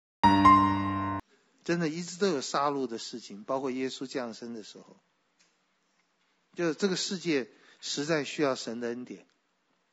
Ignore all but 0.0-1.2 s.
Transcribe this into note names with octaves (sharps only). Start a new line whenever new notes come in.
G2 A#5
C6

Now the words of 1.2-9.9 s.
真的，一直都有杀戮的事情，包括耶稣降生的时候。就这个世界实在需要神的恩典，